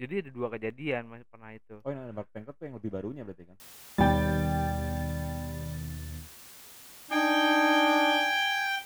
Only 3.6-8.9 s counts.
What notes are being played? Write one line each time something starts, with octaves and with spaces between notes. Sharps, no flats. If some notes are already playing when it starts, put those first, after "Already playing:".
D#2 B2 G3 G5 A6
D4 D#4 G5 G#5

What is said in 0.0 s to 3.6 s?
jadi ada dua kejadian masih pernah itu. Oh yang nabrak tanker tuh yang lebih barunya berarti kan?